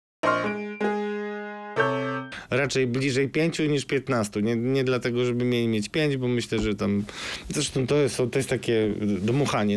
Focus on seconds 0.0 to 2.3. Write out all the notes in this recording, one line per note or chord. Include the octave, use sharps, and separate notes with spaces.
A#1 C5 D#5 C6 C#6 F6
G#3 D7
G#3 G#4
C3 A4 C#5 G6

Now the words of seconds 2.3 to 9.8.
raczej bliżej 5 niż 15. Nie, nie dlatego, żeby mieli mieć 5, bo myślę, że tam zresztą to jest, to jest takie dmuchanie.